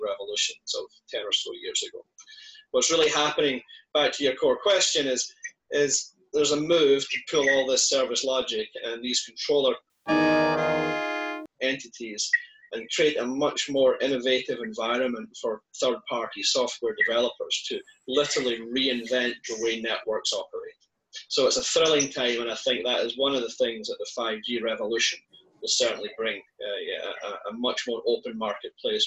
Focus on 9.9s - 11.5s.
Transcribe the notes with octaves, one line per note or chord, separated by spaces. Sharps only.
E2 D#3 D#4 D5 G#5 A#5
F4 G#4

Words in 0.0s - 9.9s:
revolutions of 10 or so years ago. What's really happening, back to your core question, is, is there's a move to pull all this service logic and these controller